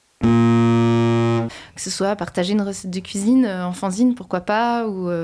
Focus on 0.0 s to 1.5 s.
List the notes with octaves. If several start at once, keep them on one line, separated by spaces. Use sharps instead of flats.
A#2